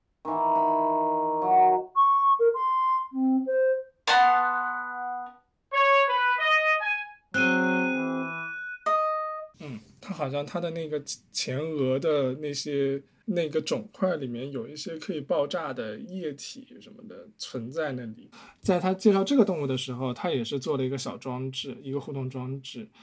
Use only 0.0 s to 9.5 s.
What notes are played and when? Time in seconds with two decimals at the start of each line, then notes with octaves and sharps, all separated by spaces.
0.25 D#3 E3
0.55 B5
1.42 F#3
1.96 C#6
2.39 A#4
2.54 C6
3.12 C4
3.46 C5
4.07 B3 F#5 A5 C6
5.73 C#5
6.09 B4
6.39 D#5
6.81 G#5
7.34 F#3 C4 F#4 G#4 F#6 D#7
7.93 E3
8.86 D#5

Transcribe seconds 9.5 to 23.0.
嗯，它好像它的那个前额的那些那个肿块里面有一些可以爆炸的液体什么的存在那里。在他介绍这个动物的时候，他也是做了一个小装置，一个互动装置。